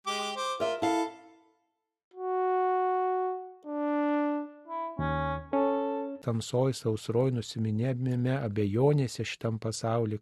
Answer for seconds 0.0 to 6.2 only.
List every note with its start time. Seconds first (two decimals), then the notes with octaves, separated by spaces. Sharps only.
0.07 G#3 G4 D6
0.36 C5 D6
0.60 F4 A#4 E5
0.82 E4 A4 F5
2.14 F#4
3.67 D4
4.68 E4
4.99 D#2 C#4
5.53 C#4 A4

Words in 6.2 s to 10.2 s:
tamsoj, sausroj, nusiminėmime, abejonėse šitam pasauliu,